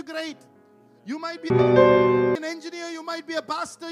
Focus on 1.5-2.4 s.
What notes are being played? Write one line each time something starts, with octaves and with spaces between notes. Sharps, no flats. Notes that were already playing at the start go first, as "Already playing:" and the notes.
Already playing: B2 G3
D5
C5